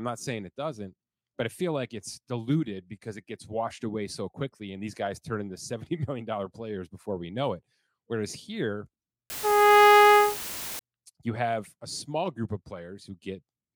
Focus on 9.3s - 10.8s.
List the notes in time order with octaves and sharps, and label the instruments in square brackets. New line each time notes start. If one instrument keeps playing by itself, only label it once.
[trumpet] G#4